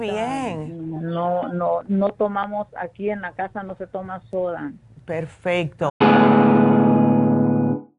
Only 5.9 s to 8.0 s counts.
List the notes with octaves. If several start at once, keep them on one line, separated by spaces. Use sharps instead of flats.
A2 D3 G#3 B3 G#4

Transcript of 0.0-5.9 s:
bien! No, no, no tomamos aquí en la casa no se toma soda. Perfecto.